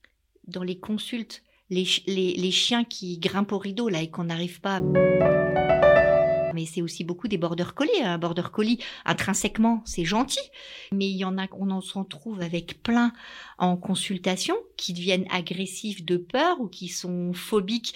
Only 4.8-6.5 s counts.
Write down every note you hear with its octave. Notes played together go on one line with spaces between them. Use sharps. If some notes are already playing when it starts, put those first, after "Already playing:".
Already playing: E2 D3 F#3
C#5
E5
D5
F#5
E5
D5
E5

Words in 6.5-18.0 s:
mais c'est aussi beaucoup des border collies. Un border collie, intrinsèquement, c'est gentil, mais il y en a, on en s'en trouve avec plein en consultation qui deviennent agressifs de peur ou qui sont phobiques